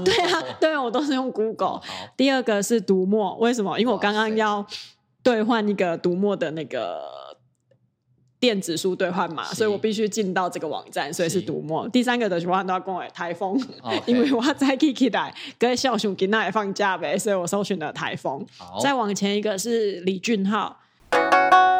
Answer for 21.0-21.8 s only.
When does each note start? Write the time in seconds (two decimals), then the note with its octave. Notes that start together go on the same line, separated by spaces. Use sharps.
21.12 E3 B3 C#4 F#4
21.32 C#4 F#4
21.52 C#4 F#4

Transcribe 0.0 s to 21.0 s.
对啊，对，我都是用 Google。第二个是读墨，为什么？因为我刚刚要兑换一个读墨的那个。电子书兑换码，所以我必须进到这个网站，所以是读墨。第三个的情况都要跟我台风. 因为我要在 Kiki 台跟小熊给那里放假呗，所以我搜寻了台风。再往前一个是李俊浩，